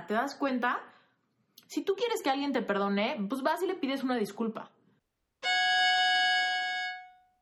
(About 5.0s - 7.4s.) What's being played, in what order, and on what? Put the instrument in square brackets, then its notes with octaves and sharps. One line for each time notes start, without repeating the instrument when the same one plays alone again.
[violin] F#5 G#6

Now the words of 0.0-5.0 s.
¿Te das cuenta? Si tú quieres que alguien te perdone, pues vas y le pides una disculpa.